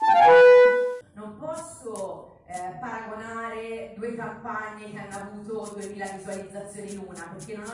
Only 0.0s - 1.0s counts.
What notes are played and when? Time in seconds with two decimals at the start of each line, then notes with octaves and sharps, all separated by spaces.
0.02 A5
0.08 G5
0.14 F5
0.21 G#5
0.27 B4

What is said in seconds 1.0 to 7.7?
Non posso eh, paragonare due campagne che hanno avuto 2000 visualizzazioni l'una perché non ho